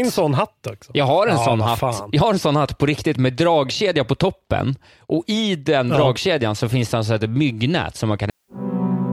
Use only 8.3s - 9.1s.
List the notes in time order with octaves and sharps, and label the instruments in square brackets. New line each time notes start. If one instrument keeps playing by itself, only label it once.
[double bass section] C3 F#3 G3 B3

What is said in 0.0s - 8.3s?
en sån hatt också. Jag har en Ja, sån hatt. fan. Jag har en sån hatt på riktigt med dragkedja på toppen. Och i den Ja. dragkedjan så finns det alltså ett myggnät som man kan